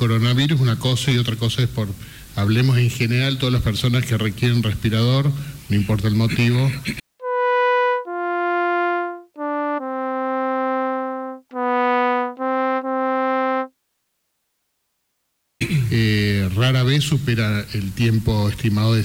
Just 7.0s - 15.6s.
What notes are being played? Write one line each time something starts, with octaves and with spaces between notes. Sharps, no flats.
B4
F4
D4
C4
B3
C4
C4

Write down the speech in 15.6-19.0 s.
eh, rara vez supera el tiempo estimado de